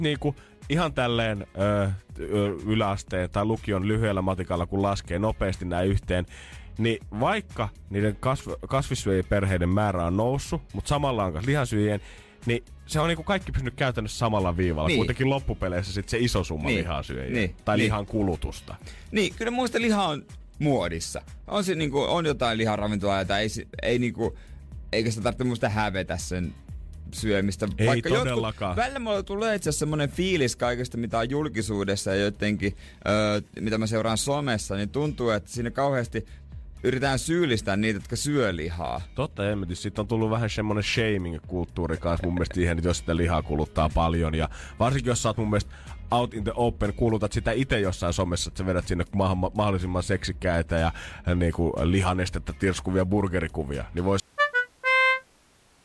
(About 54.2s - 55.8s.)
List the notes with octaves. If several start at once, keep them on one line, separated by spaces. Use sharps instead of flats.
D5
B4
C5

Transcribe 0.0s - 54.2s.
niinku ihan tälleen ö, yläasteen tai lukion lyhyellä matikalla, kun laskee nopeasti nämä yhteen, niin vaikka niiden kasv- kasvissyöjien perheiden määrä on noussut, mutta samalla on lihansyöjien, niin se on niinku kaikki pysynyt käytännössä samalla viivalla. Niin. Kuitenkin loppupeleissä sit se iso summa Niin. lihansyöjiä. Niin. Tai Niin. lihan kulutusta. Niin, kyllä muista liha on muodissa. On, se, niinku, on jotain liharavintolaa, jota ei, ei niinku, eikä sitä tarvitse muista hävetä sen syömistä. Ei todellakaan. Jotkut, välillä mulla tulee itse asiassa semmonen fiilis kaikesta, mitä on julkisuudessa ja jotenkin, öö, mitä mä seuraan somessa, niin tuntuu, että siinä kauheasti yritetään syyllistää niitä, jotka syö lihaa. Totta emmetis. Sitten on tullut vähän semmonen shaming-kulttuuri kanssa mun mielestä siihen, että jos sitä lihaa kuluttaa paljon. Ja varsinkin jos sä oot mun mielestä out in the open, kulutat sitä itse jossain somessa, että sä vedät sinne mahdollisimman, mahdollisimman seksikkäitä ja äh, niinku, lihanestettä tirskuvia burgerikuvia, niin voi